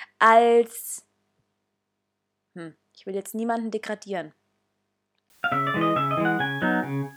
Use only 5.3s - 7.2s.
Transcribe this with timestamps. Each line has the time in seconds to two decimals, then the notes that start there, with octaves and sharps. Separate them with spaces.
5.44 F5
5.52 C#3 E5
5.67 D5
5.74 E3 G#3
5.81 D#5
5.96 C#3 E5
6.11 D#5
6.17 E3 G#3
6.25 F#5
6.40 C#3 G#5
6.62 F#3 B3 D#4
6.83 C#3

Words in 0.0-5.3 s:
als, hm, ich will jetzt niemanden degradieren,